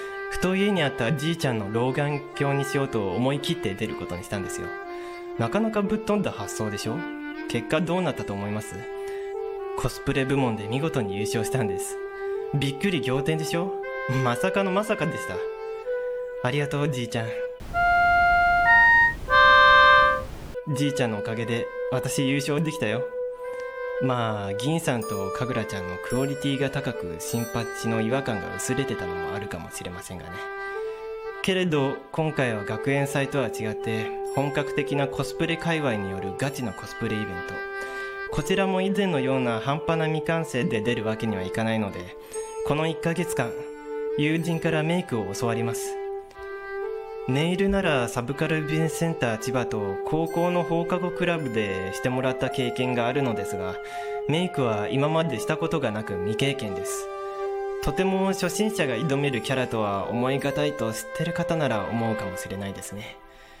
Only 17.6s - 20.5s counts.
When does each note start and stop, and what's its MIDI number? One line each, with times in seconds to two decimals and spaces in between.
17.75 18.86 77
18.66 19.07 82
19.31 20.22 72
19.31 20.17 74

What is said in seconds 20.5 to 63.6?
じいちゃんのおかげで私優勝できたよ。まあ、銀さんと神楽ちゃんのクオリティが高く、新パッチの違和感が薄れてたのもあるかもしれませんがね。けれど、今回は学園祭とは違って、本格的なコスプレ界隈によるガチのコスプレイベント。こちらも以前のような半端な未完成で出るわけにはいかないので、この1ヶ月間、友人からメイクを教わります。ネイルならサブカルビジネスセンター千葉と高校の放課後クラブでしてもらった経験があるのですが、メイクは今までしたことがなく未経験です。とても初心者が挑めるキャラとは思い難いと知ってる方なら思うかもしれないですね。